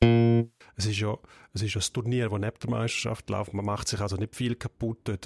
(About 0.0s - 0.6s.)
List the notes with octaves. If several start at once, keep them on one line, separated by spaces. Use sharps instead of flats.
A#2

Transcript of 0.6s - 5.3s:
Es ist ja, es ist ja ein Turnier, das neben der Meisterschaft läuft. Man macht sich also nicht viel kaputt dort.